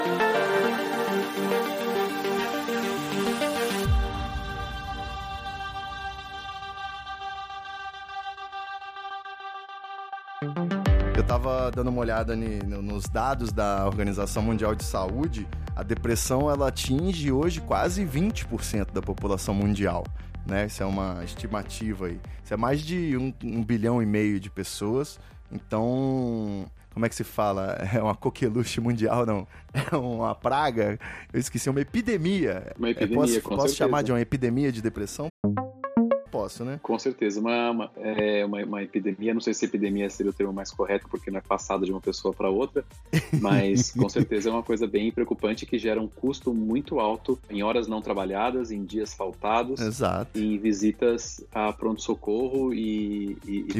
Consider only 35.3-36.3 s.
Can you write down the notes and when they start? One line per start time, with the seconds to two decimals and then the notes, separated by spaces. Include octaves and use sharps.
35.44 G#2
35.57 C4
35.84 C#5
35.97 A#3
36.11 C#5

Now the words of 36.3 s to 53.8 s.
Posso, né? Com certeza. Uma, uma, é, uma, uma, epidemia, não sei se epidemia seria o termo mais correto, porque não é passada de uma pessoa para outra, mas com certeza é uma coisa bem preocupante que gera um custo muito alto em horas não trabalhadas, em dias faltados, Exato. em visitas a pronto-socorro e, e, e...